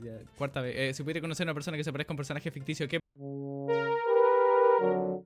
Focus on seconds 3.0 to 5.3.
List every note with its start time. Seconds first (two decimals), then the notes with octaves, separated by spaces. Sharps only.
3.19 C#3
3.68 A#4
4.07 G4 B4
4.80 F2 D3 F#3